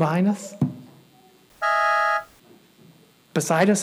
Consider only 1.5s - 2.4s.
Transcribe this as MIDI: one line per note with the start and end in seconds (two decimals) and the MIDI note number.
1.62 2.17 75
1.62 2.17 76
1.62 2.17 80
1.62 2.17 89